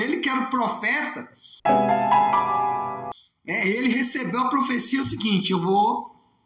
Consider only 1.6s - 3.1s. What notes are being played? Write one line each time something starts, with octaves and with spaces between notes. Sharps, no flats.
C3 G#3 B3 E5 G#5
F5 A5
G#5 B5
B5 D6